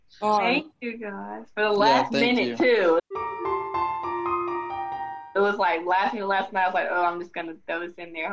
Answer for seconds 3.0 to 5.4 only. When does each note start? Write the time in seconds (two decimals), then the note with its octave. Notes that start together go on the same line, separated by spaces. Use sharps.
3.10 G4
3.15 A4 A#5 D6
3.39 F4
3.44 G4 A5 C6
3.74 F4 A5 C6
4.03 F4 A#5 D6
4.26 C6 D#6
4.48 A#5 D6
4.70 G5 A#5
4.92 G5 A#5